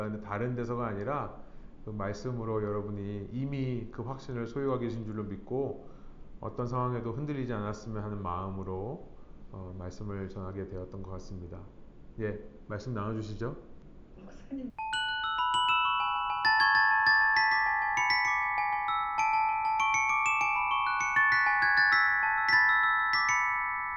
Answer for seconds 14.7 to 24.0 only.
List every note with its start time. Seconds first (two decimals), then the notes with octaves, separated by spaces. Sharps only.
14.79 A5
14.93 F#6 F#7
15.09 F#6
15.24 E6
15.38 B5
15.54 B5 F#7
15.69 E6 E7
15.85 C#6
16.00 G#5
16.15 G#5
16.30 G#5
16.45 A5 A6
16.60 C#6 G#6
16.75 A5 A6
16.91 A5
17.06 D6 A6
17.21 A5
17.36 A5 B6
17.52 D6 B6
17.66 G#5
17.82 G#5
17.97 B5 C#7
18.10 B5 B6
18.25 D6 C#7
18.42 G#5
18.58 G#5
18.73 G#5
18.88 E6
19.04 E6
19.18 A5 D7
19.33 A5
19.49 A5
19.65 A5
19.80 C#6 D7
19.94 C#6 C#7
20.09 D6 D7
20.25 D6 E7
20.41 G#5 D7
20.56 B5
20.71 C#6
20.87 F#6
21.01 C#6 C#7
21.16 C#6 A6
21.32 F#6 B6
21.46 G#5
21.62 F#6 G#6
21.77 F#6 A6
21.92 E6 B6
22.07 E6
22.23 A5
22.38 E6
22.49 B6
22.53 B5 A6
22.69 E6
22.83 E6
22.99 E6
23.13 D6 B6
23.29 B5 C#7